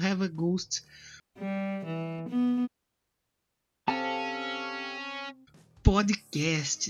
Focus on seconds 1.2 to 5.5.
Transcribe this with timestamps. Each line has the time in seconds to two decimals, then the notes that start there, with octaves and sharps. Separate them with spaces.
1.38 G3
1.85 E3
2.29 B3
3.88 C4 C#4 G4 A4 F5 A5